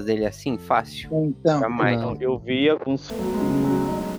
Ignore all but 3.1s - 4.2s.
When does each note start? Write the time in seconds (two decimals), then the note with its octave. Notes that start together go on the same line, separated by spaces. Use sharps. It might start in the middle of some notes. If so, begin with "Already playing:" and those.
Already playing: A3 B3
3.19 F#3
3.34 G#3
3.41 C#3
3.64 F#3
3.88 D#4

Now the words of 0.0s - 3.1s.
dele assim, fácil. Então, Jamais. Não. Eu vi alguns